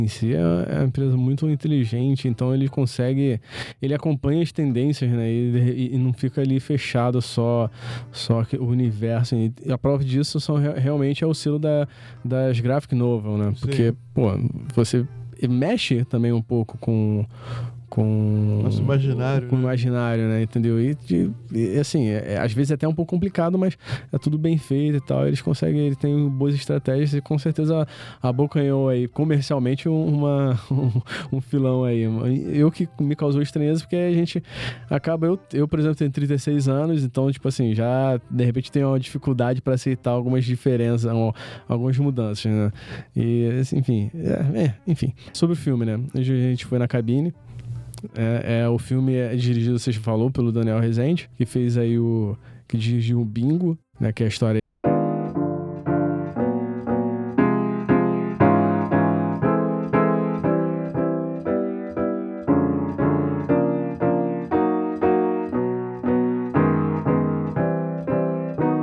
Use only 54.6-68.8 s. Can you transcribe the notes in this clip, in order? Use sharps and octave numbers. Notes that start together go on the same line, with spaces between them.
D#3 G#3 B3 D4 F4
G2 D3 F3
G2 D3 F3
A#2 F#3 B3
A#2 F#3 B3
C3 F3 G#3
C3 F3 G#3
G#2 E3 G#3 C#4 F4
G#2 E3 G#3 C#4 F4
E3 G#3 C4 E4 A4
E3 G#3 C4 E4 A4
E3 G3 C4 E4
E3 G3 C4 E4
G3 B3 E4
G3 B3 E4
F#2 D3 F3 G#3 C#4
F#2 D3 F3 G#3 C#4
C#3 F3 A#3 D4
C#3 F3 A#3 D4
F#3 A#3 D#4 F#4
F#3 A#3 D#4 F#4
B2 F#3 B3
B2 F#3 B3
F#2 D#3 G#3 B3
F#2 D#3 G#3 B3
E3 G3 C4
E3 G3 C4
D#3 F#3 B3 D#4 F#4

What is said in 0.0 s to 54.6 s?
em si é, é uma empresa muito inteligente, então ele consegue, ele acompanha as tendências, né, e, e não fica ali fechado só, só o universo. E a prova disso são realmente é o selo da, das graphic novel, né, porque, Sim. pô, você mexe também um pouco com com nosso imaginário, com né? imaginário, né? Entendeu? E, e assim, é, é, às vezes é até um pouco complicado, mas é tudo bem feito e tal. Eles conseguem, eles têm boas estratégias e com certeza abocanhou aí comercialmente uma, um, um filão aí. Eu que me causou estranheza porque a gente acaba eu, eu por exemplo tenho 36 anos, então tipo assim, já de repente tenho uma dificuldade para aceitar algumas diferenças, algumas mudanças, né? E assim, enfim, é, é, enfim, sobre o filme, né? A gente foi na cabine é, é, o filme é dirigido, você falou, pelo Daniel Rezende, que fez aí o. que dirigiu o Bingo, né? Que é a história